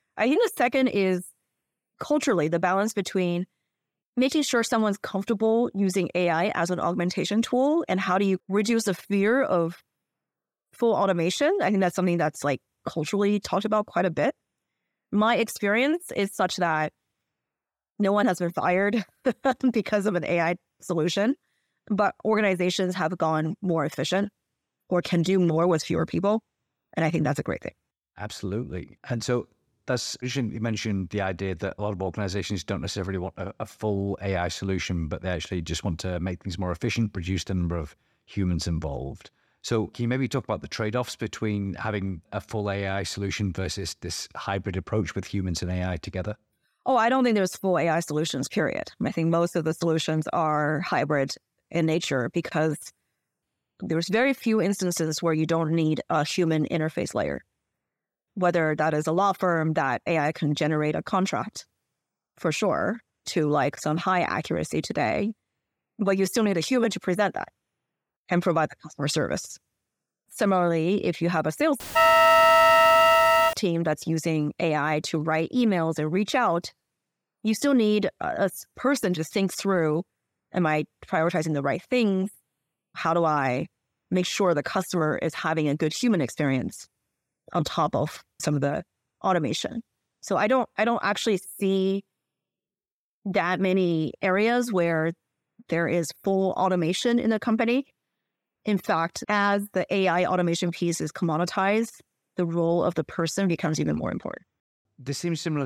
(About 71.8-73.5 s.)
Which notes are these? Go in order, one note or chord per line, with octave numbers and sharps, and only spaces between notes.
E5 A#5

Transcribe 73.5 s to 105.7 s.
team that's using AI to write emails and reach out, you still need a, a person to think through Am I prioritizing the right things? How do I make sure the customer is having a good human experience on top of some of the automation? So I don't, I don't actually see that many areas where there is full automation in the company. In fact, as the AI automation piece is commoditized, the role of the person becomes even more important. This seems similar